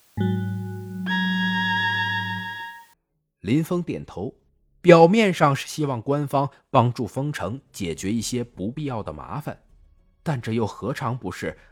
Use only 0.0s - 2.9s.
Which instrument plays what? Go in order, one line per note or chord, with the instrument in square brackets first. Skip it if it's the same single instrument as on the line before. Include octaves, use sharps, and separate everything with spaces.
[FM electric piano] G#2 F#3
[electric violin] A#5 G#6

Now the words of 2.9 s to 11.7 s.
林峰点头，表面上是希望官方帮助封城解决一些不必要的麻烦，但这又何尝不是